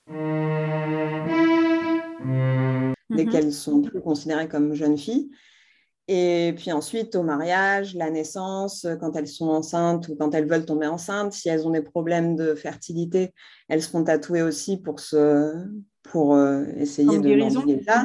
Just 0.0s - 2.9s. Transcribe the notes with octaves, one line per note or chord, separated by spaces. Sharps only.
D#3
E4
C3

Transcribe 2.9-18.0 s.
dès mhm. qu'elles sont plus considérées comme jeunes filles. Et puis ensuite, au mariage, la naissance, quand elles sont enceintes ou quand elles veulent tomber enceintes, si elles ont des problèmes de fertilité, elles se font tatouer aussi pour, se, pour euh, essayer de ça.